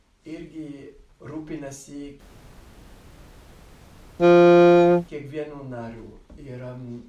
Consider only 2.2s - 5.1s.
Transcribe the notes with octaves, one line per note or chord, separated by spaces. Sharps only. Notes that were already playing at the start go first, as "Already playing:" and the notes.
F3